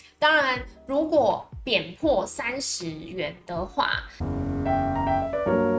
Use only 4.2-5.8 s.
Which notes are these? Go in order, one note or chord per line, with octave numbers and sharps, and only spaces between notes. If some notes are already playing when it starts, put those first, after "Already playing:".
Already playing: F#1 E2 C#3
E5 G5
A#5
E5 G5
E5
B4 D5
G2 F#3 A#3 A#4 C#5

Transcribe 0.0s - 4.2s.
当然，如果贬破三十元的话，